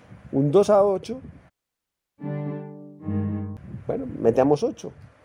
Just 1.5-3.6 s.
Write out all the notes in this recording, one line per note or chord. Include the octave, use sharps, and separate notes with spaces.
D3 G3 D4
G2 D#3 G#3